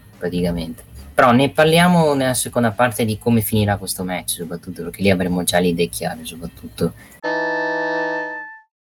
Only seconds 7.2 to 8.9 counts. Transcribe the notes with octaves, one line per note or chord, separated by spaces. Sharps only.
E3 D#4 A5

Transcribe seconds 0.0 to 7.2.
praticamente. Però ne parliamo nella seconda parte di come finirà questo match, soprattutto perché lì avremo già le idee chiare, soprattutto